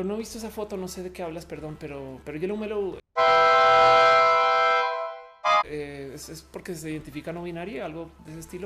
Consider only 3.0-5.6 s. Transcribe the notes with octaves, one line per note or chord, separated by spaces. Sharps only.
B4 E5 G5 C6
D#5 F5 G#5 B5 C6 D6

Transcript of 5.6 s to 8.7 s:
eh, es, porque se identifica no binario, algo de ese estilo.